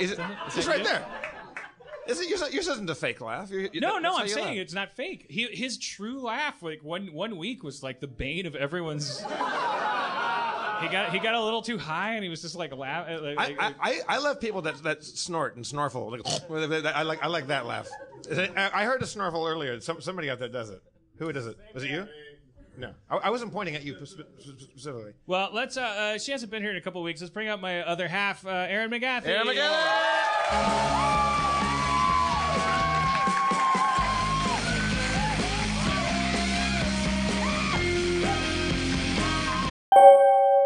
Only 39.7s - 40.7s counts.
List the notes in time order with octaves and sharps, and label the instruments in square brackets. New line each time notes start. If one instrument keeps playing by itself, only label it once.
[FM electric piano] C#5 G5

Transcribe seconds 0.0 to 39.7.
Is it, Is it's it right you? there. Is it yours? Yours isn't a fake laugh. You- you- No, that's no, I'm you saying laugh. it's not fake. He, his true laugh, like one one week, was like the bane of everyone's. he got he got a little too high, and he was just like laugh. Like, I, like- I, I, I love people that, that snort and snorfle. Like, I like I like that laugh. I I heard a snorfle earlier. Some, somebody out there does it. Who does it? Was it you? No, I, I wasn't pointing at you spe- spe- specifically. well, let's. Uh, uh, she hasn't been here in a couple weeks. Let's bring up my other half, uh, Erin McGathy. Erin McGill!